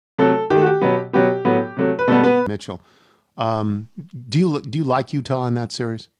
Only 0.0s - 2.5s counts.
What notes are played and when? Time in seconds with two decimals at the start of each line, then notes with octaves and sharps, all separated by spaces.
0.18 C3 F#3 A3 A4
0.50 D#3 G4
0.56 A3
0.62 F#4
0.66 G4
0.81 B2 F#3 B3
1.13 B2 F#3 B3 G4
1.45 A2 F#3 B3
1.77 C3 F#3 A3
1.99 B4
2.08 B2 G3 A3 B3 A4
2.24 B3 B4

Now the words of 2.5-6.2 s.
Mitchell. Um, do you do you like Utah in that series?